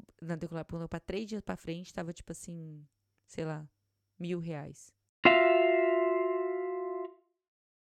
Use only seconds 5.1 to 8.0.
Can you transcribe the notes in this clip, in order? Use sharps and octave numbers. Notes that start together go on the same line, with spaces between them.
F4 F#4 E5 F5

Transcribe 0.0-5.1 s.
na decolar.com, pra três dias pra frente, tava tipo assim, sei lá, mil reais.